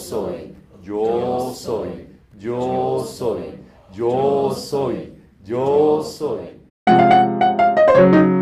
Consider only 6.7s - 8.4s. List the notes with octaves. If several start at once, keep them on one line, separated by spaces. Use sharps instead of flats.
C3 F3 G#3 F#5
F5
F#5
F#5
F5
D#5
C5
C#3 F#3 C#5
D#4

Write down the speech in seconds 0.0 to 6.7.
soy. Yo soy. Yo soy. Yo soy. Yo soy.